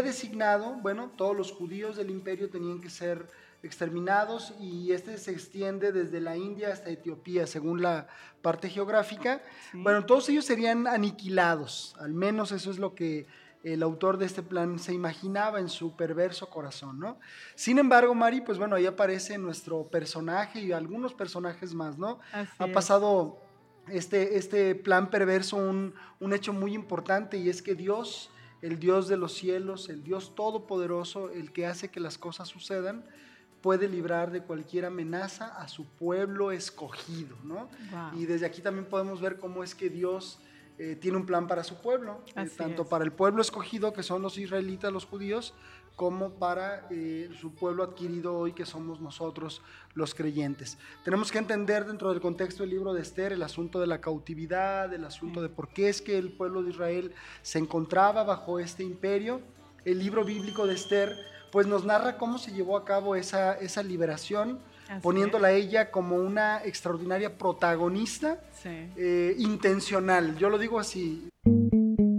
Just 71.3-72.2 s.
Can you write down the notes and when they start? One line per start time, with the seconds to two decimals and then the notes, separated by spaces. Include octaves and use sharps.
71.46 G#2 A#3
71.72 A3
71.99 G#3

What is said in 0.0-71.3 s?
designado, bueno, todos los judíos del imperio tenían que ser exterminados y este se extiende desde la India hasta Etiopía, según la parte geográfica. Bueno, todos ellos serían aniquilados, al menos eso es lo que el autor de este plan se imaginaba en su perverso corazón, ¿no? Sin embargo, Mari, pues bueno, ahí aparece nuestro personaje y algunos personajes más, ¿no? ha pasado este, este plan perverso un, hecho muy importante y es que Dios, el Dios de los cielos, el Dios todopoderoso, el que hace que las cosas sucedan, puede librar de cualquier amenaza a su pueblo escogido, ¿no? Y desde aquí también podemos ver cómo es que Dios eh, tiene un plan para su pueblo, eh, tanto para el pueblo escogido, que son los israelitas, los judíos, como para eh, su pueblo adquirido hoy, que somos nosotros los creyentes. Tenemos que entender dentro del contexto del libro de Esther el asunto de la cautividad, el asunto de por qué es que el pueblo de Israel se encontraba bajo este imperio. El libro bíblico de Esther pues nos narra cómo se llevó a cabo esa, esa liberación poniéndola a ella como una extraordinaria protagonista eh, intencional. Yo lo digo así,